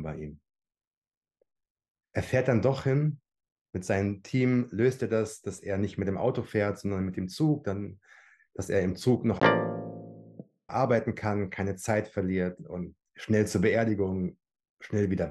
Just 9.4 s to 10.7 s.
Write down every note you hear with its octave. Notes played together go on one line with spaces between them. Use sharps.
A1 F3 A#3 D5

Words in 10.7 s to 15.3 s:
arbeiten kann, keine Zeit verliert und schnell zur Beerdigung, schnell wieder